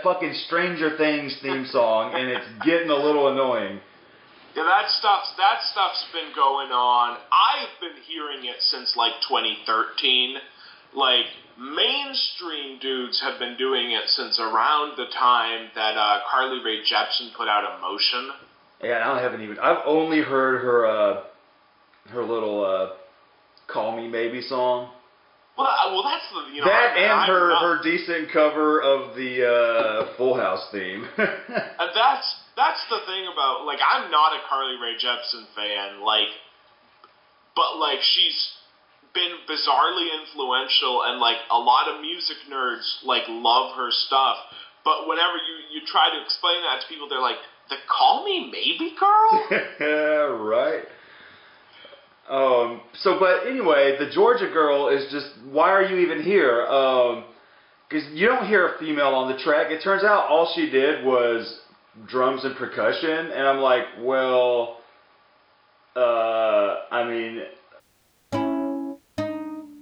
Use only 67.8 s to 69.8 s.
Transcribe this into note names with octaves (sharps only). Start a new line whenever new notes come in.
C#4 E4
D#4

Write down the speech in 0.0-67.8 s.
fucking Stranger Things theme song, and it's getting a little annoying. Yeah, that stuff's that stuff's been going on. I've been hearing it since like 2013. Like mainstream dudes have been doing it since around the time that uh, Carly Rae Jepsen put out Emotion. Yeah, I haven't even. I've only heard her uh, her little uh, "Call Me Maybe" song. Well, uh, well, that's the you know that I, and I'm her not- her decent cover of the uh, Full House theme. And that's that's the thing about like I'm not a Carly Rae Jepsen fan, like, but like she's been bizarrely influential, and like a lot of music nerds like love her stuff. But whenever you you try to explain that to people, they're like, "The Call Me Maybe Girl." right. Um, so, but anyway, the Georgia girl is just, why are you even here? Um, Because you don't hear a female on the track. It turns out all she did was drums and percussion. And I'm like, well, uh, I mean,